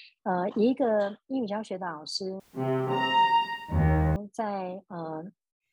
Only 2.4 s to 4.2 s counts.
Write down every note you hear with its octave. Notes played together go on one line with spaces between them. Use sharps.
C3
A#5
D#2